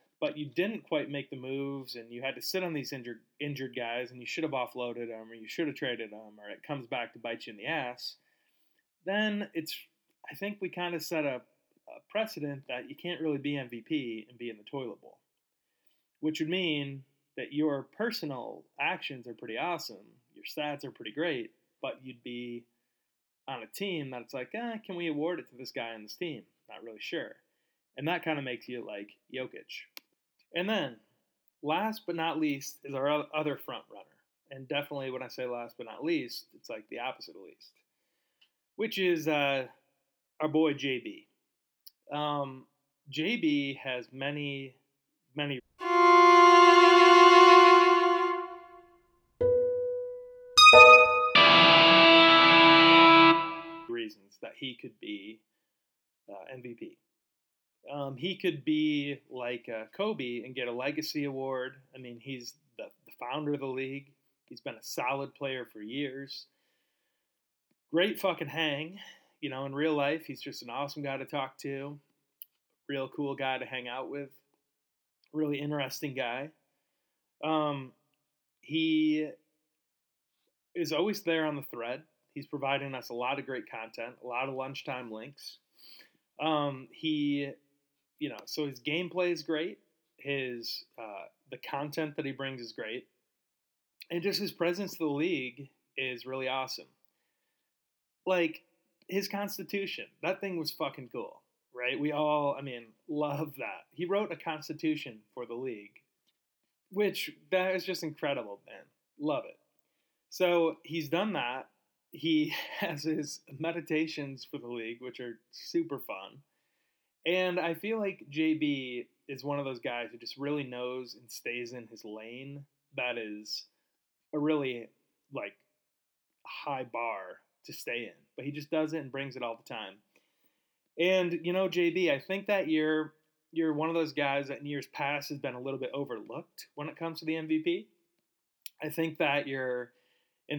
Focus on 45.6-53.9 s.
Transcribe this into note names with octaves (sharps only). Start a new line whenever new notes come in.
F4 F#4
B4
D#6
B4 D#5 A5
E4 D5